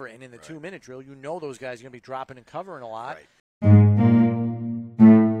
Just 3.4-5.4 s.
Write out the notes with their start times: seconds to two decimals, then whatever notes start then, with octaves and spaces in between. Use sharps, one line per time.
3.64 G#2 G#3
3.98 A#2 A#3
5.00 A2 A3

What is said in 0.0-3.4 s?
And in the two minute drill, you know those guys are going to be dropping and covering a lot.